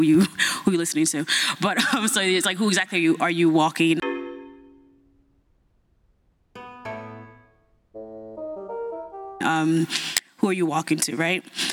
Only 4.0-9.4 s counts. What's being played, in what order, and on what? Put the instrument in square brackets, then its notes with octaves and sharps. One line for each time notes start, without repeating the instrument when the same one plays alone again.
[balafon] C#4 F4 G4 B4
[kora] B3
A2 A3 B3 E4
[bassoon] A2
D#4
G3
A#4
E4
G4